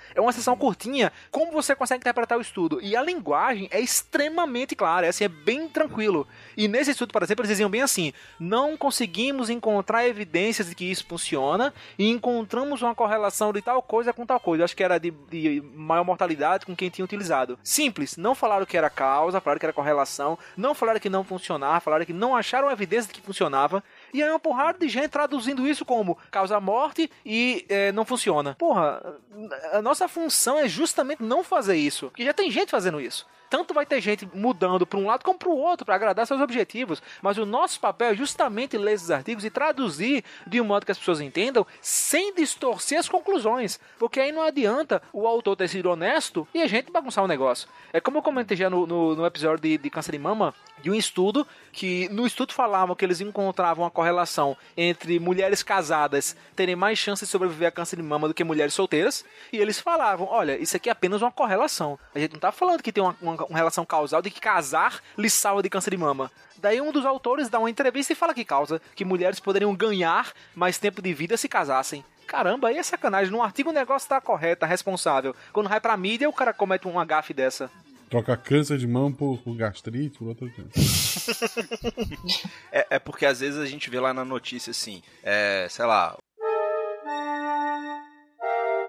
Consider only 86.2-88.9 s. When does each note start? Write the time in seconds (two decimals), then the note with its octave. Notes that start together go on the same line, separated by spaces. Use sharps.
86.40 G#4 A4 D#5 G#5
87.05 D4 A5 A#6
88.41 G4 A#4 E5 F5 A#5